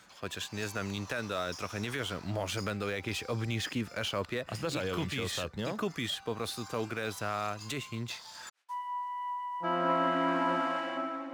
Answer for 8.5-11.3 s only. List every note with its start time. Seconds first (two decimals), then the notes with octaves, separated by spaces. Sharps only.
8.69 B5
9.63 F3 C4 C#4 E4